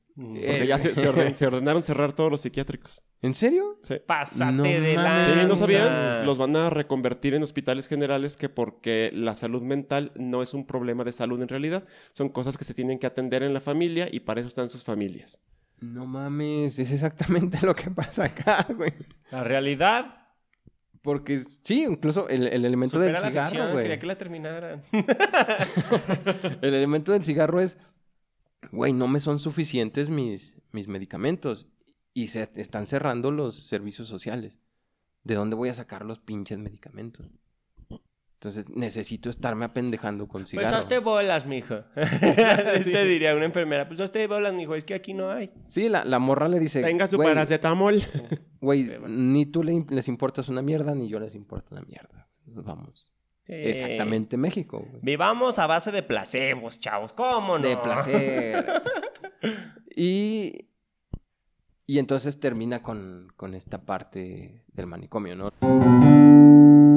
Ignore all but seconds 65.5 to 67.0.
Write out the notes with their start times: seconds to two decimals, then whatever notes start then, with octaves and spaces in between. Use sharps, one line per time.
65.62 C3
65.81 B2
66.01 D3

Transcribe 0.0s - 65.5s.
Eh, Porque ya se, se orden- se ordenaron cerrar todos los psiquiátricos. ¿En serio? Sí. Pásate No de lanza. Sí, ¿no sabían? Los van a reconvertir en hospitales generales que porque la salud mental no es un problema de salud en realidad, son cosas que se tienen que atender en la familia y para eso están sus familias. No mames, es exactamente lo que pasa acá, güey. La realidad. Porque sí, incluso el, el elemento Supera del la ficción. cigarro, güey. Quería que la terminaran. El elemento del cigarro es, güey, no me son suficientes mis, mis medicamentos. Y se están cerrando los servicios sociales. ¿De dónde voy a sacar los pinches medicamentos? Entonces necesito estarme apendejando con Pues cigarro. hazte bolas, mijo. Te diría una enfermera. Pues hazte bolas, mijo. Es que aquí no hay. Sí, la, la morra le dice, Tenga su paracetamol. güey, ni tú le- les importas una mierda, ni yo les importo una mierda. Vamos. Sí. Exactamente México, güey. Vivamos a base de placebos, chavos. ¿Cómo no? De placer. y, y entonces termina con, con esta parte del manicomio, ¿no?